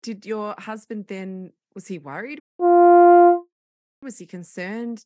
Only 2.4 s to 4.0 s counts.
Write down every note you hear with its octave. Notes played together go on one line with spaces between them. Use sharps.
F4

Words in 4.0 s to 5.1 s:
Was he concerned?